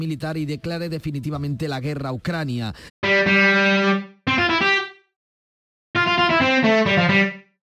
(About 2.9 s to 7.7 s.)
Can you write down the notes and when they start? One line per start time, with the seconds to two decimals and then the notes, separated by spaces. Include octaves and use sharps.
3.04 G3
3.27 G3
4.27 C4
4.38 F4
4.50 E4
4.61 G4
5.96 F4
6.08 F4
6.19 F4
6.31 E4
6.42 C4
6.64 A3
6.86 G3
6.97 F3
7.09 G3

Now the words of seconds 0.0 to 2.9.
militar y declare definitivamente la guerra a Ucrania.